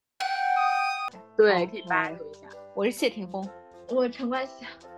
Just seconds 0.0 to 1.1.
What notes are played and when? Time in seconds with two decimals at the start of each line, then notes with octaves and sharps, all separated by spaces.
0.20 F#5 G5
0.57 D#6